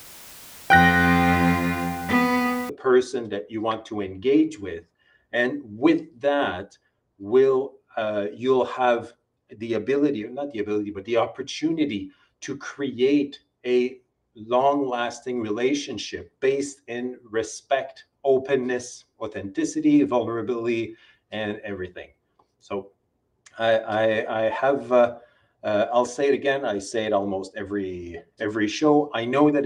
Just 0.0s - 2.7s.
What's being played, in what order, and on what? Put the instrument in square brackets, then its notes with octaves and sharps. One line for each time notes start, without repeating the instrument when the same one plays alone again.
[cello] F2 F4 [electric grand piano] G5 F#6 A#6
[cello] B3